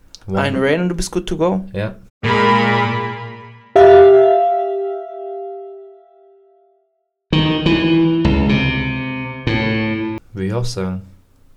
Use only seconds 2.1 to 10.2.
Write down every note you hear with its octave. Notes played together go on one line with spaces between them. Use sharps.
A#2 G#3 A#4 B5
G4 E5 F5
D#3
E3
C#2
C3
A2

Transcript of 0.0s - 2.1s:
Wow. Ein Rain und du bist good to go. Ja,